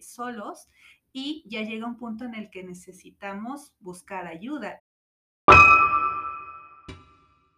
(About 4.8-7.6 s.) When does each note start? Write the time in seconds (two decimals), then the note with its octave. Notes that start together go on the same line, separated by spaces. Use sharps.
5.48 D6 E6 D#7